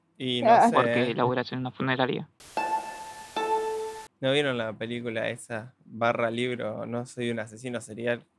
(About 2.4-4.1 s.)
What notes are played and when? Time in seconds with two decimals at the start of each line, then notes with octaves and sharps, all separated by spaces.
2.57 A5
3.36 A4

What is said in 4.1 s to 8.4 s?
¿No vieron la película esa, barra libro, No soy un asesino serial?